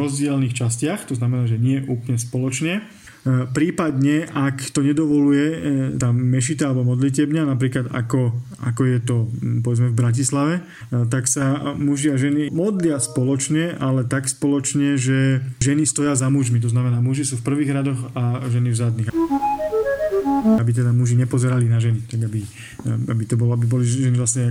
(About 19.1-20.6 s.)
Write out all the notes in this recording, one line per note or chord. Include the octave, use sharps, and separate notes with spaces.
E4
C#4
G#5
D#5
A4
C#5
D#5
G4
C#4
A3